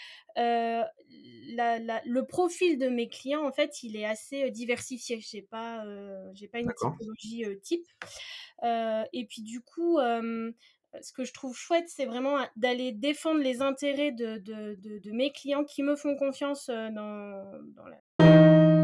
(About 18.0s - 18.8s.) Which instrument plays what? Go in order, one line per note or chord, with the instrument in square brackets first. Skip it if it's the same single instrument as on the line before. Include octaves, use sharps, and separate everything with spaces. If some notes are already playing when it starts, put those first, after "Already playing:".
[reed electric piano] E3 [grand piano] D#4